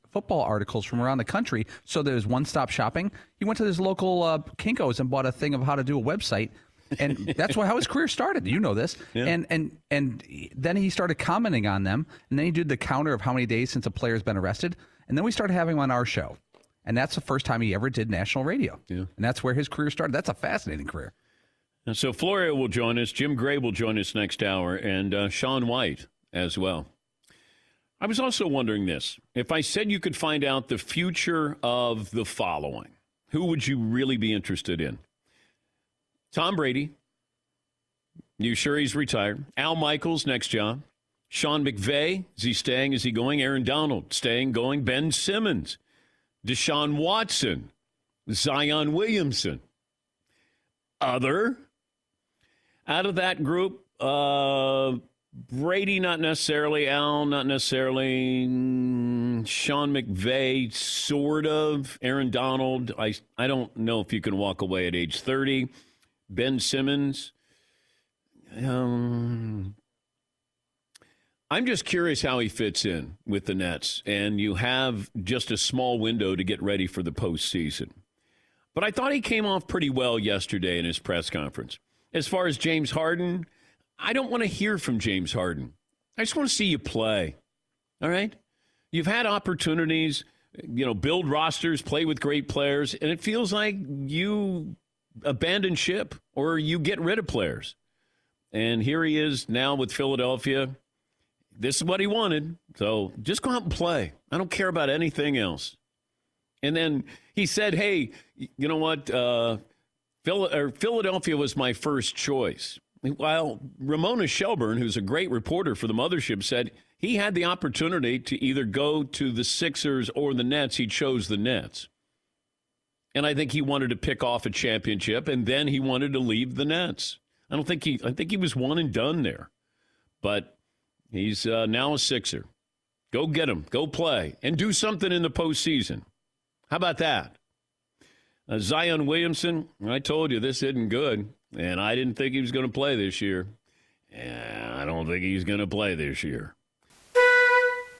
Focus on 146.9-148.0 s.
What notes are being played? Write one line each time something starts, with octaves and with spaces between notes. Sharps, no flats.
B4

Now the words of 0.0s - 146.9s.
football articles from around the country so there was one-stop shopping. He went to his local uh, Kinkos and bought a thing of how to do a website. and that's why how his career started. You know this, and and and then he started commenting on them, and then he did the counter of how many days since a player's been arrested, and then we started having him on our show, and that's the first time he ever did national radio. Yeah. And that's where his career started. That's a fascinating career. And so Florio will join us. Jim Gray will join us next hour, and uh, Shaun White as well. I was also wondering this: if I said you could find out the future of the following, who would you really be interested in? Tom Brady. You sure he's retired? Al Michaels, next job. Sean McVay, is he staying? Is he going? Aaron Donald, staying, going. Ben Simmons, Deshaun Watson, Zion Williamson. Other, out of that group, uh, Brady, not necessarily. Al, not necessarily. Mm, Sean McVay, sort of. Aaron Donald, I, I don't know if you can walk away at age 30. Ben Simmons. Um, I'm just curious how he fits in with the Nets, and you have just a small window to get ready for the postseason. But I thought he came off pretty well yesterday in his press conference. As far as James Harden, I don't want to hear from James Harden. I just want to see you play. All right? You've had opportunities, you know, build rosters, play with great players, and it feels like you abandon ship or you get rid of players. And here he is now with Philadelphia. This is what he wanted. So just go out and play. I don't care about anything else. And then he said, hey, you know what? Uh, Philadelphia was my first choice. While Ramona Shelburne, who's a great reporter for the mothership, said he had the opportunity to either go to the Sixers or the Nets, he chose the Nets. And I think he wanted to pick off a championship, and then he wanted to leave the Nets. I don't think he. I think he was one and done there, but he's uh, now a Sixer. Go get him. Go play and do something in the postseason. How about that? Uh, Zion Williamson. I told you this isn't good, and I didn't think he was going to play this year. And I don't think he's going to play this year.